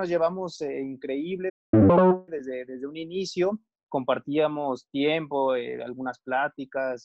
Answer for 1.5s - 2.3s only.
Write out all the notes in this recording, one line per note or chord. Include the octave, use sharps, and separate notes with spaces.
A2
G2
F3
F#3